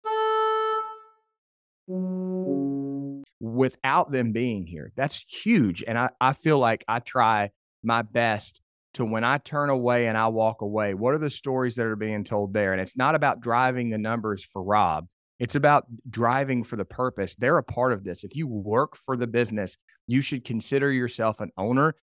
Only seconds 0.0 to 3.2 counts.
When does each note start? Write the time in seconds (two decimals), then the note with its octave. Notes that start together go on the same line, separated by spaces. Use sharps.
0.05 A4
1.89 F#3
2.46 C#3